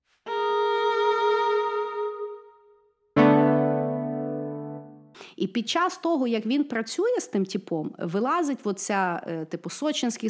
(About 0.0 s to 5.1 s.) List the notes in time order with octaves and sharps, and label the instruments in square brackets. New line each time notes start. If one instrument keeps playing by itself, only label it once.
[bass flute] G#4 [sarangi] A#4
[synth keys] D3 A3 B3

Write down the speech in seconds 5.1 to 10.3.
І під час того, як він працює з тим типом, вилазить оця, е, типу, сочинський